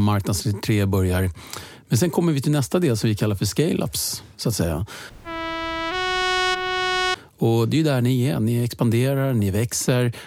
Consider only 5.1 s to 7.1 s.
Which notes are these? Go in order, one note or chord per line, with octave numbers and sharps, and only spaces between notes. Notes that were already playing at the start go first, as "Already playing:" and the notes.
E4
F#4
F#4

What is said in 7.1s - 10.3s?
Och det är där ni är. Ni expanderar, ni växer.